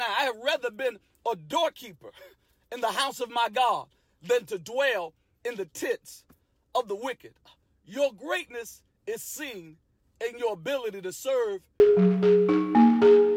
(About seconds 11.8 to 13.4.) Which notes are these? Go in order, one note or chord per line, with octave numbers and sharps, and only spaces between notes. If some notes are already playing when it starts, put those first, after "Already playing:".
Already playing: G#4
F#3
G#4
D#4
A#3
G#4